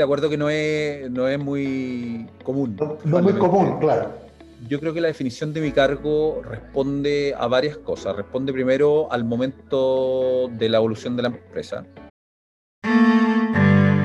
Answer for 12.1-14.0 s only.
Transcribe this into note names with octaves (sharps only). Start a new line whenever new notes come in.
A3 A#3
G2 D3